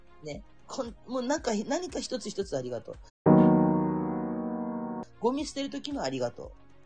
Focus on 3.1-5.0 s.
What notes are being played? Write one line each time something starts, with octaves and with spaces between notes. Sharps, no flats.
D#2 D#3 F#3 B3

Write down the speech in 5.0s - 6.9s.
ゴミ捨てる時もありがとう。